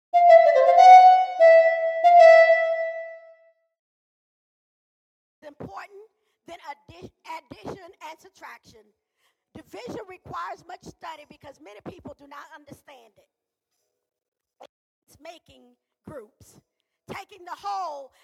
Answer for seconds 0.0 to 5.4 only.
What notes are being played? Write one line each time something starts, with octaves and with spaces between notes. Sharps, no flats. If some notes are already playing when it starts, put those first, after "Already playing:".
F5
E5
D5
C5
F5
F#5
E5
F5
E5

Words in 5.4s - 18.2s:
important than addition and subtraction. Division requires much study because many people do not understand it. It's making groups taking the whole